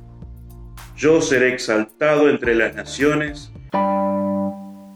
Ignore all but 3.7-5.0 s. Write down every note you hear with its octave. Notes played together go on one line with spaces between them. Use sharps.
G2 D5 G5 B5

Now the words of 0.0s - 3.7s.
Yo seré exaltado entre las naciones,